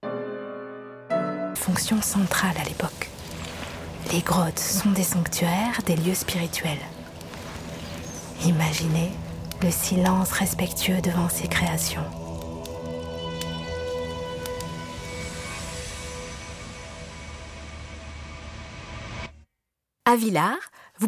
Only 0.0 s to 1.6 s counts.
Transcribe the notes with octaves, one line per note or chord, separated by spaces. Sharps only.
B2 G#3 C4 D5
D3 F#3 B3 E5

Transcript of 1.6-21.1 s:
fonction centrale à l'époque. Les grottes sont des sanctuaires, des lieux spirituels. Imaginez le silence respectueux devant ces créations. À Villars, vous